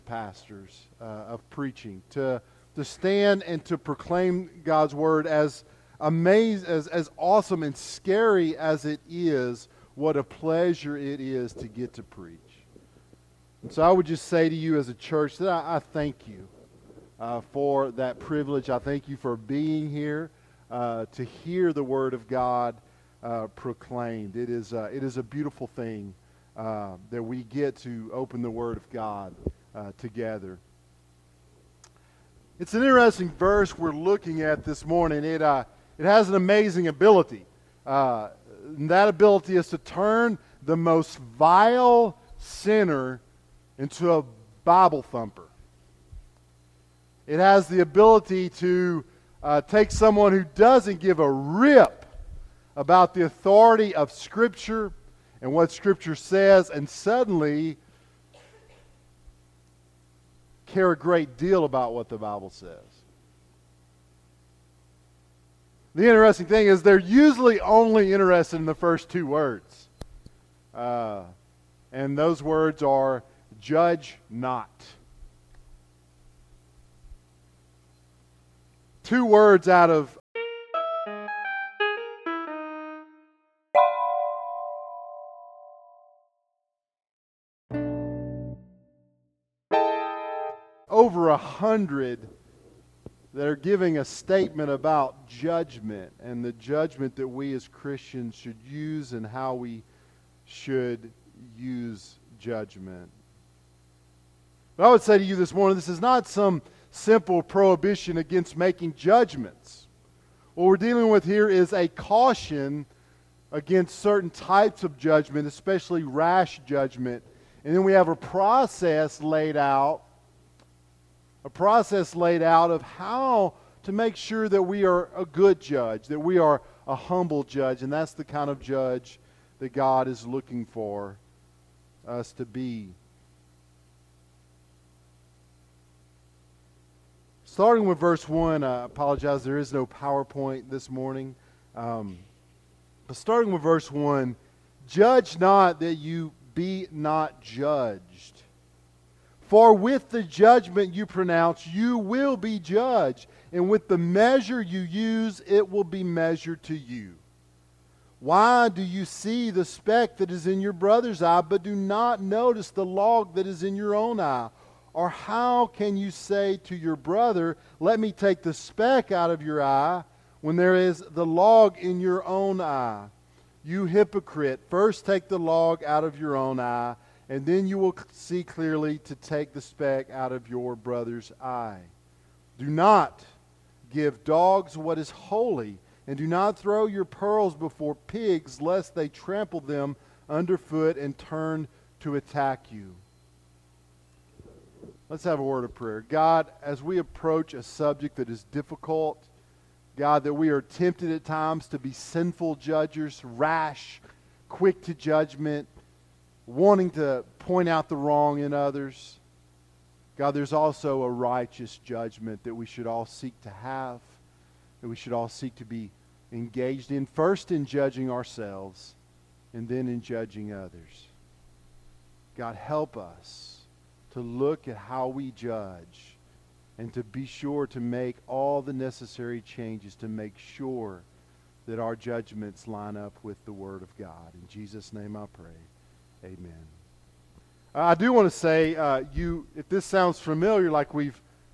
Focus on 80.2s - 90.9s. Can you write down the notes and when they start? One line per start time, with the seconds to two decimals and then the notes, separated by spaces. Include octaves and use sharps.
80.35 A#4
80.74 E5
81.06 G#3
81.28 G#5
81.45 G5
81.80 G#4
81.97 A#4
82.26 E4
82.47 D#4
83.75 D5 F5 F#5 B5 C6
87.71 B1 D4
89.71 E4 G#4 A4 D#5 G5 A5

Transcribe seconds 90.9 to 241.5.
over a hundred that are giving a statement about judgment and the judgment that we as Christians should use and how we should use judgment. But I would say to you this morning this is not some simple prohibition against making judgments. What we're dealing with here is a caution against certain types of judgment, especially rash judgment. And then we have a process laid out, a process laid out of how to make sure that we are a good judge, that we are a humble judge. And that's the kind of judge that God is looking for us to be. Starting with verse 1, I apologize, there is no PowerPoint this morning. Um, starting with verse 1 Judge not that you be not judged. For with the judgment you pronounce, you will be judged, and with the measure you use, it will be measured to you. Why do you see the speck that is in your brother's eye, but do not notice the log that is in your own eye? Or how can you say to your brother, Let me take the speck out of your eye, when there is the log in your own eye. You hypocrite, first take the log out of your own eye, and then you will see clearly to take the speck out of your brother's eye. Do not give dogs what is holy, and do not throw your pearls before pigs, lest they trample them underfoot and turn to attack you. Let's have a word of prayer. God, as we approach a subject that is difficult, God, that we are tempted at times to be sinful judges, rash, quick to judgment, wanting to point out the wrong in others. God, there's also a righteous judgment that we should all seek to have, that we should all seek to be engaged in, first in judging ourselves and then in judging others. God, help us to look at how we judge and to be sure to make all the necessary changes to make sure that our judgments line up with the Word of God. In Jesus' name I pray. Amen. Uh, I do want to say, uh, you, if this sounds familiar, like we've